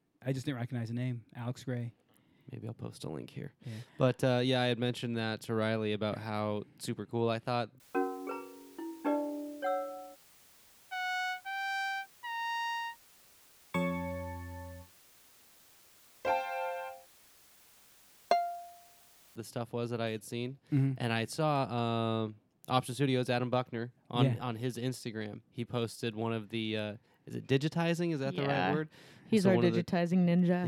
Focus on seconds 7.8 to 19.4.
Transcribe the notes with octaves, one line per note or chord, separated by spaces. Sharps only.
C#4 F#4 A#4
G#4 B4 A#5
E4
D4 D#4 G4 B4 D5 D#5
C#5 F#5 E6
F#5
G5
A#5
F2 C#5 A5 C#6 A6
C5 F5 G5 A5
F5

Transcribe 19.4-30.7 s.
the stuff was that I had seen, Mhm. and I saw um, Option Studios Adam Buckner on Yeah. on his Instagram. He posted one of the uh, is it digitizing? Is that the right word? He's So our of the- digitizing ninja.